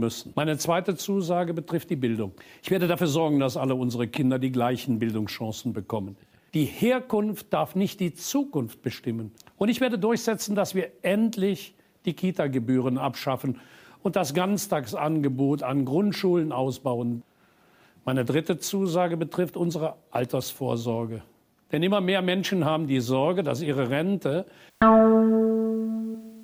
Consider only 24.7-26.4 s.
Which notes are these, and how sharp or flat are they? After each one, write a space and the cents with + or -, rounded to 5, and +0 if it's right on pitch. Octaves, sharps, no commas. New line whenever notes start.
A3 +20